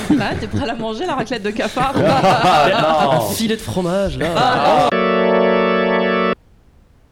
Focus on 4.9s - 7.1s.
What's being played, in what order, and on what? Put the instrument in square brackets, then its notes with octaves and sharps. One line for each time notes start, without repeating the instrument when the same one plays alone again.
[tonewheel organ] F#3 A#3 A4 C#5 D5 E5